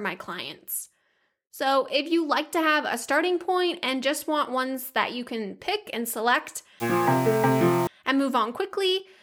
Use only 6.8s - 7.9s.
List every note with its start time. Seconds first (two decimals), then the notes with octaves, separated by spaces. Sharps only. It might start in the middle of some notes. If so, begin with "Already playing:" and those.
Already playing: A#2
6.89 F3
7.07 C3
7.26 A3
7.43 C3
7.61 F3